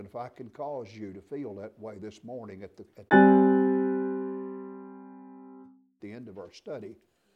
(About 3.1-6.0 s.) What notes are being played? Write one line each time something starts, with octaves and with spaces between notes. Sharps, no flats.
G3 C4 G#5 F#6 A6